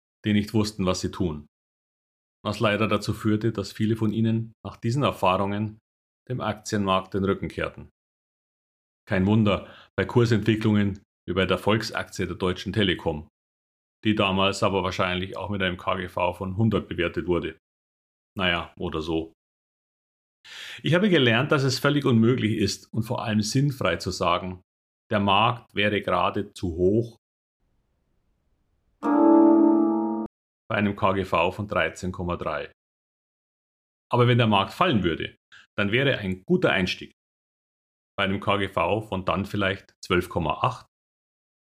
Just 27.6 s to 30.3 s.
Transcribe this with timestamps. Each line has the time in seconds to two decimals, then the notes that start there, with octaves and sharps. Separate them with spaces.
29.03 A2 A#3 D4 G#4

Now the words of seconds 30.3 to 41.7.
bei einem KGV von 13,3. Aber wenn der Markt fallen würde, dann wäre ein guter Einstieg bei einem KGV von dann vielleicht 12,8.